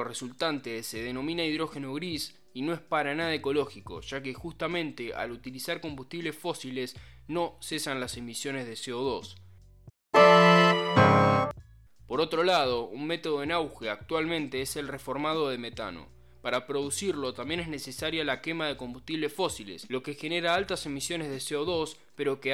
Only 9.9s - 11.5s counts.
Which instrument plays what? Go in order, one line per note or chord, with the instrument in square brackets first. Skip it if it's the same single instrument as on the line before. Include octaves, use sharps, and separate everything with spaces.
[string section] F3 B5 [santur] A4 D5 [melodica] E5 A5 C6
[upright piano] G#1 G#2 C#3 [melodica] C4 C#6